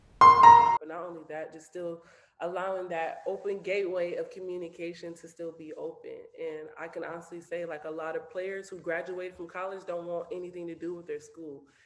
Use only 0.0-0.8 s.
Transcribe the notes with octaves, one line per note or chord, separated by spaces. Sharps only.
C6
A#5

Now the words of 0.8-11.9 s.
But not only that, just still allowing that open gateway of communication to still be open. And I can honestly say, like, a lot of players who graduate from college don't want anything to do with their school